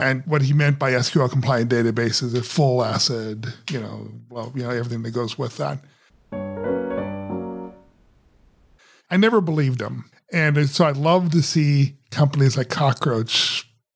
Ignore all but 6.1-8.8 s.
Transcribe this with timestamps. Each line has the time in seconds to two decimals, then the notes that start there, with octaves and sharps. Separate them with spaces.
6.32 G2 C#5
6.57 A#4
6.64 F#3 A#3 C#4 B4
6.90 C#5
6.97 G2 D5
7.30 F#3 A#3 C#4